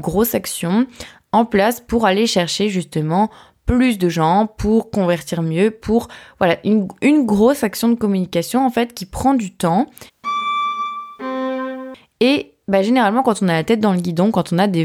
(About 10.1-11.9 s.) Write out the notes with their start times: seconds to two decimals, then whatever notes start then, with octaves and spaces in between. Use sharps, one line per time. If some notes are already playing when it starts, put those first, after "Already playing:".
10.24 D6
11.20 C4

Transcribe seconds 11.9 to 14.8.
et bah, généralement, quand on a la tête dans le guidon, quand on a des